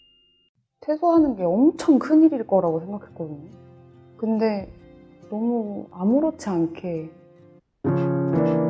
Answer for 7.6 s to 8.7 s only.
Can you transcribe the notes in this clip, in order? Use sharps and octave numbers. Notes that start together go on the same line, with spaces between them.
C#3 F3 C#4
E3 A#3 D4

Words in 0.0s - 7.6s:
퇴소하는 게 엄청 큰 일일 거라고 생각했거든요. 근데 너무 아무렇지 않게